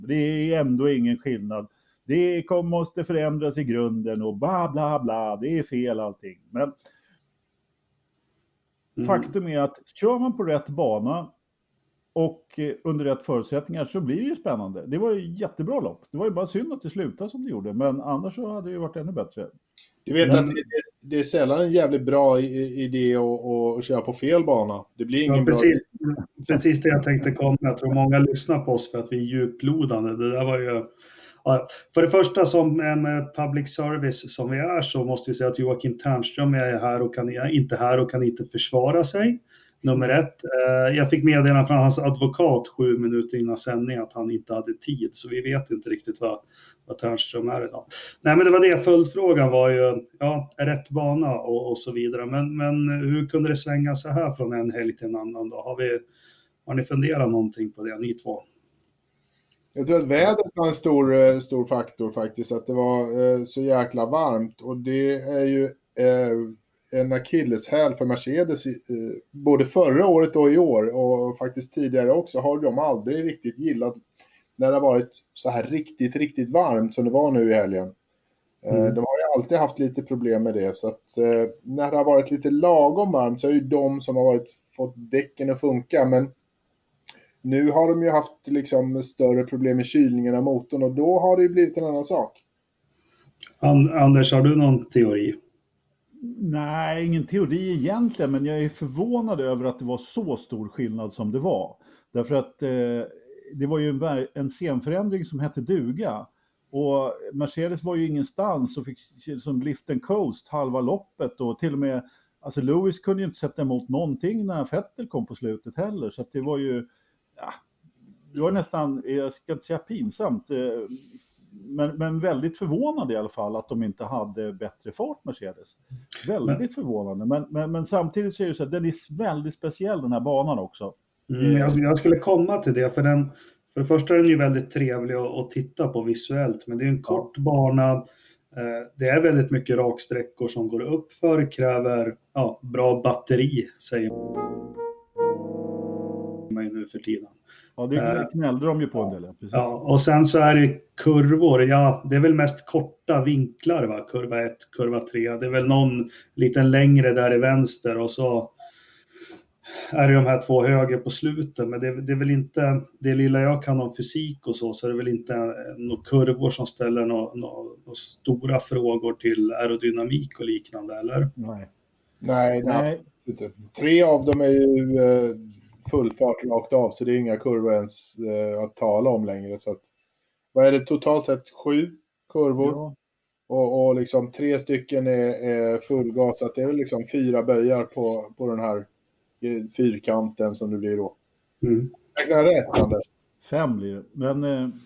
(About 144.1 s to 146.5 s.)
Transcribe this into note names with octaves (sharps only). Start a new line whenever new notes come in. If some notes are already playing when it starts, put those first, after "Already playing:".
Already playing: B1 A#2 A#3
G#4
A#4
G#2 E3 A#3 A#4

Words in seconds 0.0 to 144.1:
Det är ändå ingen skillnad. Det kom, måste förändras i grunden och bla bla bla. Det är fel allting. Men Mm. Faktum är att kör man på rätt bana och eh, under rätt förutsättningar så blir det ju spännande. Det var ju jättebra lopp. Det var ju bara synd att det slutade som det gjorde, men annars så hade det ju varit ännu bättre. Du vet Men- att det, det är sällan en jävligt bra idé att, att köra på fel bana. Det blir ingen Ja, bra... precis, precis det jag tänkte komma. Jag tror många lyssnar på oss för att vi är djuplodande. Det där var ju... Ja, för det första, som med public service som vi är, så måste vi säga att Joakim Ternström är här och kan, är inte här och kan inte försvara sig. Nummer ett. Eh, jag fick meddelande från hans advokat sju minuter innan sändning att han inte hade tid, så vi vet inte riktigt vad, vad Ternström är idag. Nej, men det var det. Följdfrågan var ju, ja, rätt bana och, och så vidare. Men, men hur kunde det svänga så här från en helg till en annan då? Har, vi, har ni funderat någonting på det, ni två? Jag tror att vädret var en stor, eh, stor faktor faktiskt. Att det var eh, så jäkla varmt. Och det är ju eh, en akilleshäl för Mercedes. Eh, både förra året och i år. Och faktiskt tidigare också har de aldrig riktigt gillat när det har varit så här riktigt, riktigt varmt som det var nu i helgen. Eh, Mm. De har ju alltid haft lite problem med det. Så att eh, när det har varit lite lagom varmt så är ju de som har varit, fått däcken att funka. Men nu har de ju haft liksom större problem med kylningen av motorn och då har det ju blivit en annan sak. An- Anders, har du någon teori? Nej, ingen teori egentligen, men jag är förvånad över att det var så stor skillnad som det var. Därför att eh, det var ju en, en scenförändring som hette duga. Och Mercedes var ju ingenstans och fick som lift and coast halva loppet och till och med alltså Lewis kunde ju inte sätta emot någonting när Vettel kom på slutet heller. Så att det var ju, ja, det var nästan, jag ska inte säga pinsamt, eh, men, men väldigt förvånande i alla fall att de inte hade bättre fart Mercedes. Väldigt men, förvånande, men, men, men, samtidigt så är det så att den är väldigt speciell den här banan också. Mm, jag, jag, skulle komma till det, för den, för det första är den ju väldigt trevlig att, titta på visuellt, men det är en kort bana. Eh, det är väldigt mycket raksträckor som går upp för, kräver ja, bra batteri, säger